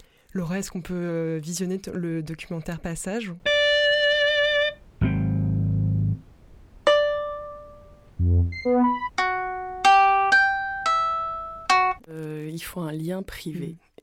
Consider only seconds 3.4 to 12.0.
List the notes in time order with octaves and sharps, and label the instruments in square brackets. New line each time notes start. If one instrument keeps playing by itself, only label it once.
[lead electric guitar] D5
[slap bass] G#1 F#3 C4
[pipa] D5
[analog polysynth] F2
C7
B3
B5
[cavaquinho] F#4
G4
G5
E5
F#4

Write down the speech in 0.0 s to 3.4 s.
Laura, est-ce qu'on peut euh, visionner le documentaire Passage?